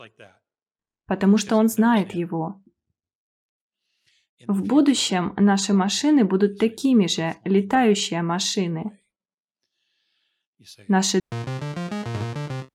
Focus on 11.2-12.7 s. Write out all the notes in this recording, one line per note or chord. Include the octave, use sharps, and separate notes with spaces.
A#2
C3
D3
F3
G#3
A#2
G#2
A#2
D3
C3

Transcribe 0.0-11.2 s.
Потому что он знает его. В будущем наши машины будут такими же, летающие машины. Наши